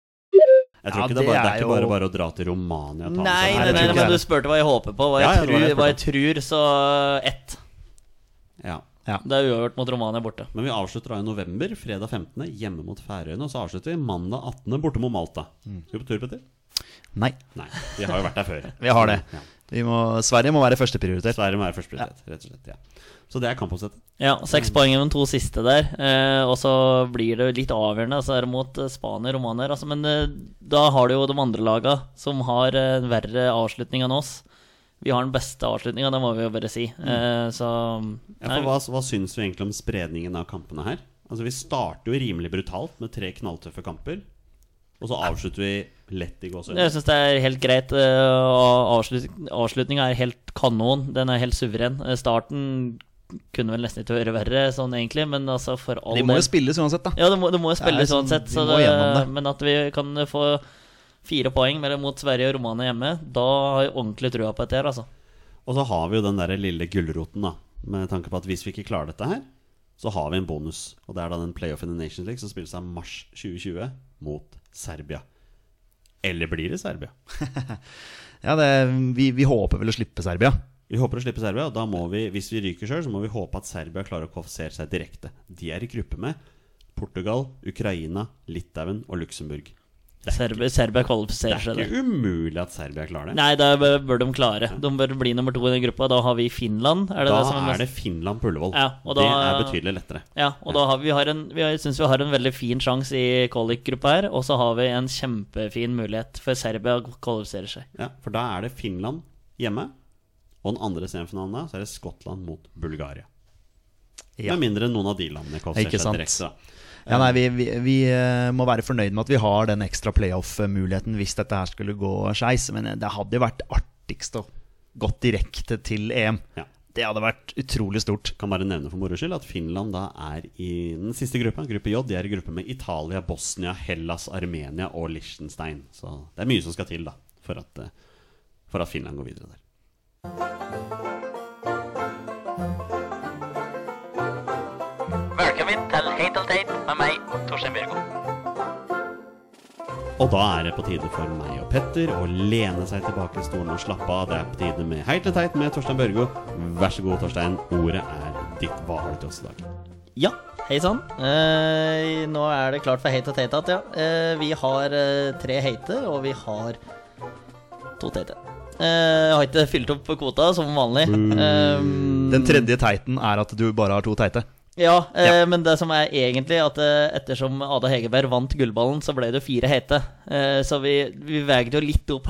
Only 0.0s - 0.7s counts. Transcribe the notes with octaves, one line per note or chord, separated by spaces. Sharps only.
G4
D#5
C5